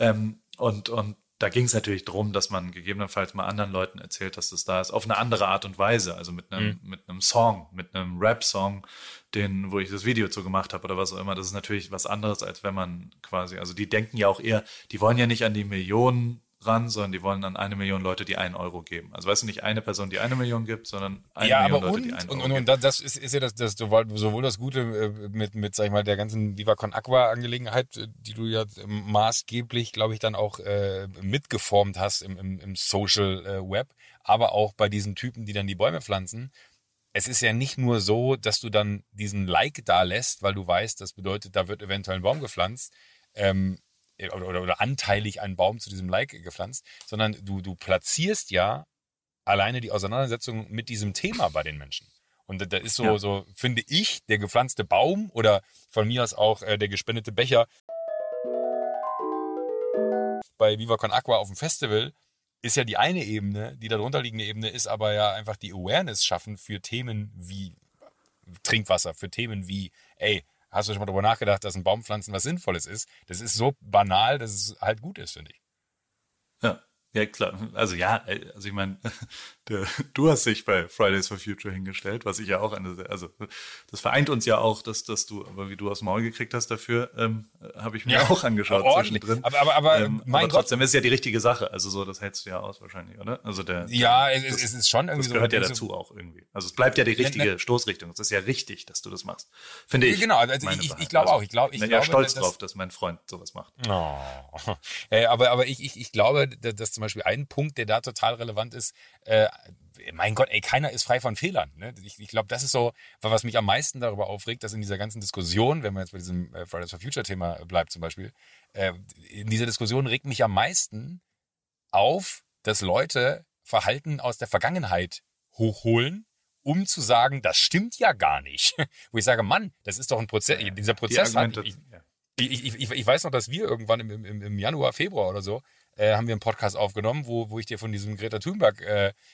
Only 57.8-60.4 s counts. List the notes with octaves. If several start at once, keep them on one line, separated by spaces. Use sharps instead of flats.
E5
D#5
C5
B4
B3 F#4 A4 D#5
E5
F#5
D#5
F#5
G5
C6
B5
D#4 F#4 A4 B5
G5
B4
A4
B4
A3 E4 G4 D#5
F#5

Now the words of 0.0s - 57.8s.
Ähm, und, und da ging es natürlich drum, dass man gegebenenfalls mal anderen Leuten erzählt, dass das da ist, auf eine andere Art und Weise, also mit einem, mhm. mit einem Song, mit einem Rap-Song, den, wo ich das Video zu gemacht habe oder was auch immer. Das ist natürlich was anderes, als wenn man quasi, also die denken ja auch eher, die wollen ja nicht an die Millionen ran, sondern die wollen dann eine Million Leute, die einen Euro geben. Also weißt du, nicht eine Person, die eine Million gibt, sondern eine ja, Million Leute, und, die einen und, Euro und, und das ist, ist ja das, das sowohl das Gute äh, mit, mit, sag ich mal, der ganzen Viva Con Aqua Angelegenheit, äh, die du ja maßgeblich, glaube ich, dann auch äh, mitgeformt hast im, im, im Social äh, Web, aber auch bei diesen Typen, die dann die Bäume pflanzen. Es ist ja nicht nur so, dass du dann diesen Like da lässt, weil du weißt, das bedeutet, da wird eventuell ein Baum gepflanzt. Ähm, oder, oder, oder anteilig einen Baum zu diesem Like gepflanzt, sondern du, du platzierst ja alleine die Auseinandersetzung mit diesem Thema bei den Menschen. Und da ist so, ja. so finde ich, der gepflanzte Baum oder von mir aus auch äh, der gespendete Becher